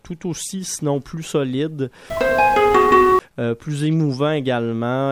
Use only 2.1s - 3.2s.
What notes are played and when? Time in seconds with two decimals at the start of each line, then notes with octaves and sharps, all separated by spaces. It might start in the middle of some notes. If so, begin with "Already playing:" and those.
Already playing: E5
2.21 C5
2.38 G#5
2.56 G#4
2.74 F#4
2.92 F#4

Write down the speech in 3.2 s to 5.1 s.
euh, plus émouvant également.